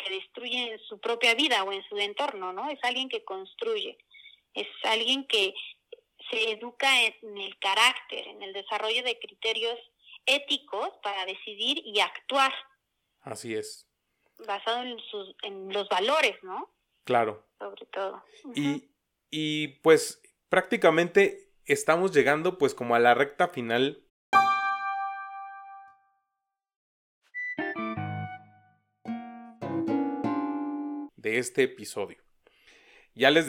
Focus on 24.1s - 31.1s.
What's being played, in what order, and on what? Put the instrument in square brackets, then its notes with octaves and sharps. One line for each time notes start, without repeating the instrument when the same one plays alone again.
[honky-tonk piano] G5 D6
[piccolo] B6
[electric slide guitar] D#4 F4 G4 [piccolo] A6
[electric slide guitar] A3 E4 [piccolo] D6
[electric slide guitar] G#2 D#3 [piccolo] F#5
[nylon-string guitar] A#3 F#5
G#2 C#3 E3 G3 E4 F4
B3 C#4 D4 F#4 A#4
C#4 D4 F4 G4